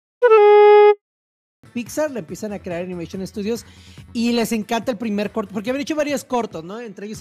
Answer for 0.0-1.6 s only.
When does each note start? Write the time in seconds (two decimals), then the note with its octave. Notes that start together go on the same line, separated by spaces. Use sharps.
0.22 B4
0.29 A4
0.37 G#4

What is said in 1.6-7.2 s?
Pixar, la empiezan a crear Animation Studios y les encanta el primer corto, porque habían hecho varios cortos, ¿no? Entre ellos